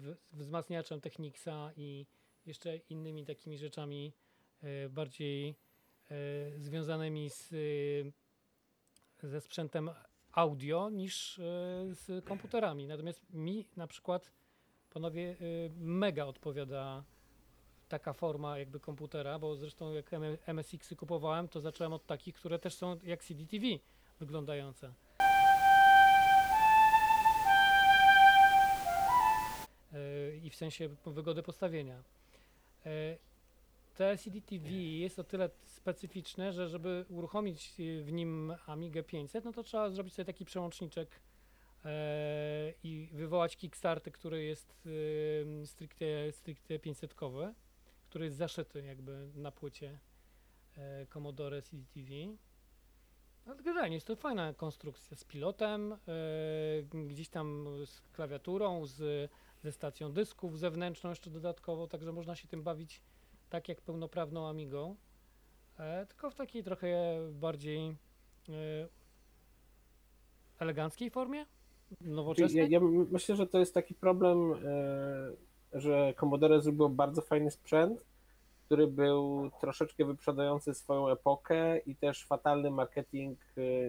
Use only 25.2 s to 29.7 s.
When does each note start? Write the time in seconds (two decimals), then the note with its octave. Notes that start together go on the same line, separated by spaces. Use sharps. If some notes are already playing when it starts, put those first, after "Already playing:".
Already playing: G5
25.58 G5
26.51 A5
27.45 G5
28.85 F5
28.97 G5
29.08 B5
29.20 A5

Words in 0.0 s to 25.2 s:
wzmacniaczem Technicsa i jeszcze innymi takimi rzeczami e, bardziej e, związanymi z, e, ze sprzętem audio niż e, z komputerami. Natomiast mi na przykład panowie e, mega odpowiada taka forma jakby komputera, bo zresztą jak M- MSX-y kupowałem, to zacząłem od takich, które też są jak CDTV wyglądające